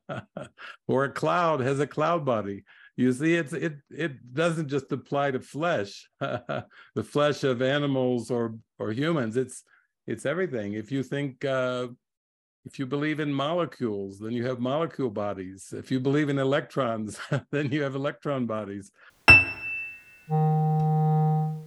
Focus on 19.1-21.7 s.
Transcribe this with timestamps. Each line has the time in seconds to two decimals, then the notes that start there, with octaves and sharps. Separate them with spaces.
19.28 E7
20.30 D#3